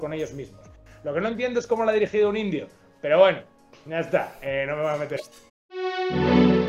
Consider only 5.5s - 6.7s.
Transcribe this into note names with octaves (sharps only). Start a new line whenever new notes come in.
F#4
E2 D3 F#3 B3 A4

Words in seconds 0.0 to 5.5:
con ellos mismos. Lo que no entiendo es cómo la ha dirigido un indio, pero bueno, ya está, eh, no me voy a meter.